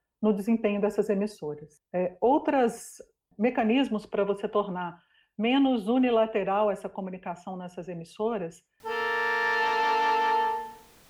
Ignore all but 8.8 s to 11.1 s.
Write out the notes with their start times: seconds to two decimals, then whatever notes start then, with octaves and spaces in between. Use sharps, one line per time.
8.85 A#3 A4 A5